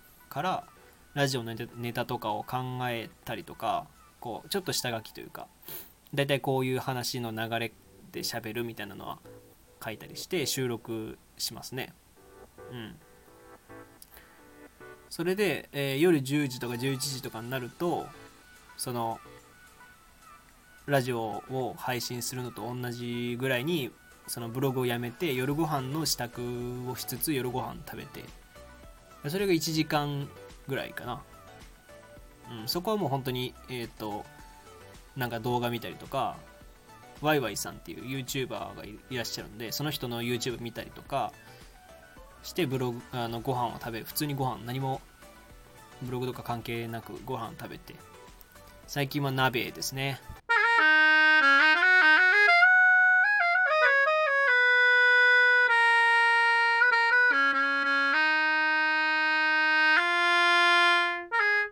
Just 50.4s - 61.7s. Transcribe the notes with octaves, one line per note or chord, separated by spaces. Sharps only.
A#4
G#4
A#4
D#4
C#4
D#4
F4
F#4
D#4
F#4
G#4
F5
F#5
G#5
F5
F#5
C#5
D#5
B4
C#5
D#5
C#5
B4
A#4
B4
A#4
B4
C#4
C#4
C#4
D#4
F4
A#4
G#4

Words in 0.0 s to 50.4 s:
から、ラジオのネタとかを考えたりとか、こう、ちょっと下書きというか、だいたいこういう話の流れで喋るみたいなのは書いたりして収録しますね。うん。それで、えー、夜10時とか11時とかになると、その、ラジオを配信するのと同じぐらいに、そのブログをやめて、夜ご飯の支度をしつつ夜ご飯食べて、それが1時間 ぐらいかな。うん、そこはもう本当に、えっ、ー、と、なんか動画見たりとか、ワイワイさんっていう YouTuber がいらっしゃるんで、その人の YouTube 見たりとか してブログ、あのご飯を食べ。普通にご飯、何もブログとか関係なくご飯食べて。最近は鍋ですね。